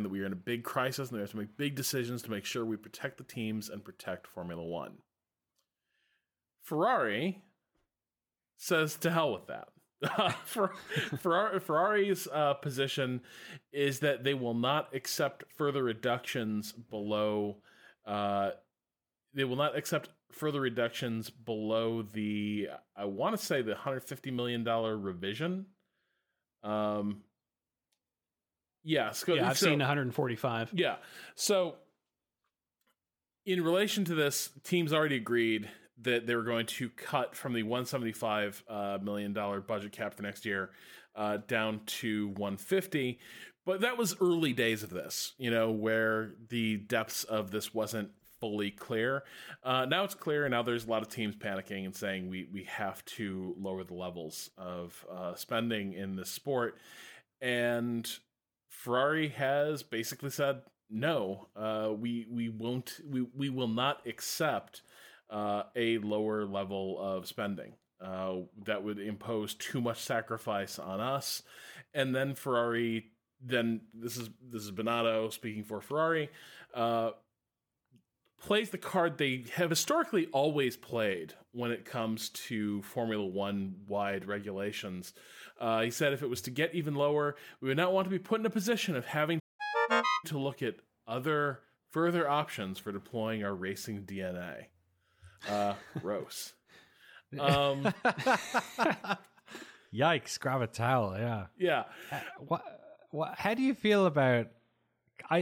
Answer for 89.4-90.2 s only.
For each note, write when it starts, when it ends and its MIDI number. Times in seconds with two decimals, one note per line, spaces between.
89.60 89.73 80
89.74 89.84 70
89.74 89.84 74
89.74 89.84 81
89.90 90.00 58
89.90 90.00 72
89.90 90.00 75
89.90 90.00 81
89.90 90.00 85
89.90 90.00 89
90.04 90.16 83
90.04 90.16 84
90.04 90.16 87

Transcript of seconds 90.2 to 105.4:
to look at other further options for deploying our racing DNA. Uh, gross. Um, Yikes! Grab a towel. Yeah. yeah. What? What? How do you feel about? I